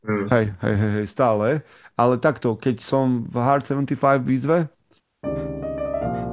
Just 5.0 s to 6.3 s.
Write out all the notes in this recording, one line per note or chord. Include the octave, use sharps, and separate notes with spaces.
C#2 C3 D#3 D5
D#5
D5
D#5
E5
C2 A#2 F3 F5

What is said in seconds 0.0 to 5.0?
Mm. Hej, hej, hej, hej, stále. Ale takto, keď som v Hard 75 výzve,